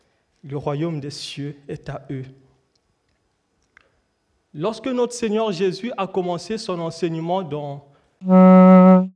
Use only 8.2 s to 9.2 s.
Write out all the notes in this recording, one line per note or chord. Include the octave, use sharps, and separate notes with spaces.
F#3